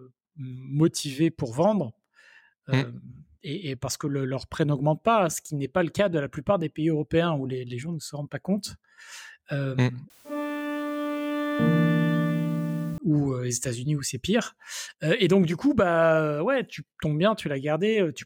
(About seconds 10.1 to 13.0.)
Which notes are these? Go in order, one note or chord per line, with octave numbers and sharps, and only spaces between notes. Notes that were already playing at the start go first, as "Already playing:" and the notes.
D4
D3 E3 A#3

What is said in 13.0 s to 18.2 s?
ou euh, les États-Unis où c'est pire. Euh, et donc du coup, bah ouais, tu tombes bien, tu l'as gardé, euh, tu